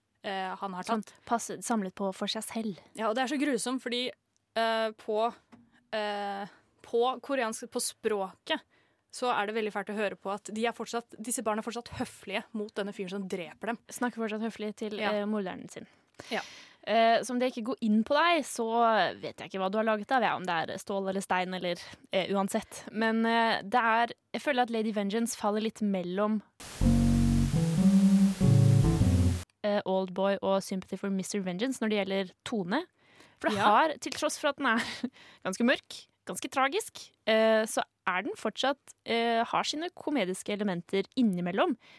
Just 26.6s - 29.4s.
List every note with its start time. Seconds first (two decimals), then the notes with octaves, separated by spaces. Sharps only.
26.81 F#1 A#3
27.53 D3 E3
27.77 F#3 G3
28.41 A2 C#3 F#3
28.82 G#1 E2 D3 E3
29.00 F2 G#2 B2 F#3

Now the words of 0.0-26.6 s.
eh, han har tatt. passe, samlet på for seg selv. Ja, og det er så grusomt, fordi eh, på, eh, på koreansk, på språket, så er det veldig fælt å høre på at de er fortsatt, disse barna er fortsatt høflige mot denne fyren som dreper dem. Snakker fortsatt høflig til Ja. eh, morderen sin. Ja. Uh, så om det ikke går inn på deg, så vet jeg ikke hva du har laget av. Om det er stål eller stein eller uh, uansett. Men uh, det er Jeg føler at Lady Vengeance faller litt mellom